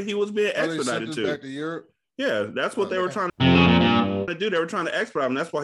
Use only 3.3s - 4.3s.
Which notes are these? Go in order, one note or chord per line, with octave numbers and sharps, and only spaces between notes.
F2 C3
C#3
A#2
G2 A#2